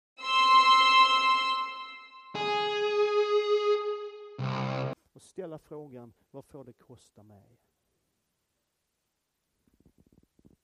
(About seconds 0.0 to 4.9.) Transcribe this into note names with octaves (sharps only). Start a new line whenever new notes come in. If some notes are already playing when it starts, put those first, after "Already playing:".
C6 E6
G#4
C2